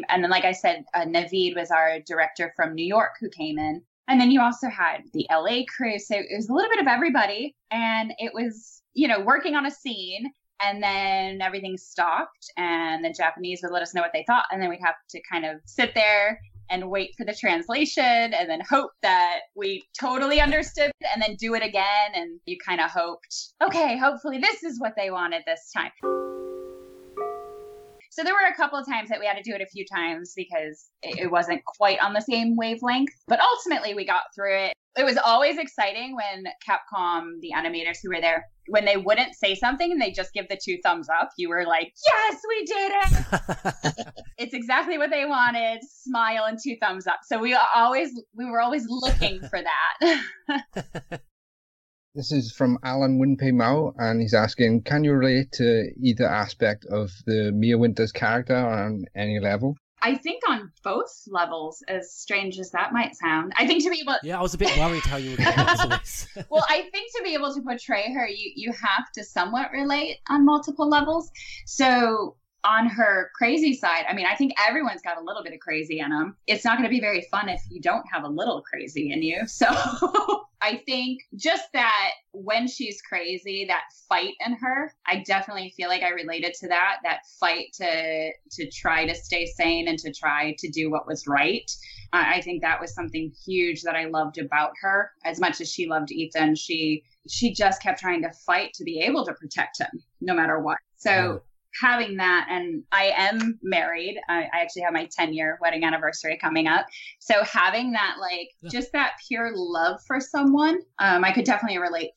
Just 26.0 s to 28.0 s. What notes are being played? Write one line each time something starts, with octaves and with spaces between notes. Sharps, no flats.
C#4 F#4 G#4 C5 D6
G#4 A#4 F5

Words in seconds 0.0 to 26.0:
And then, like I said, uh, Navid was our director from New York who came in. And then you also had the LA crew. So it was a little bit of everybody. And it was, you know, working on a scene. And then everything stopped and the Japanese would let us know what they thought. And then we'd have to kind of sit there and wait for the translation and then hope that we totally understood and then do it again. And you kind of hoped, okay, hopefully this is what they wanted this time.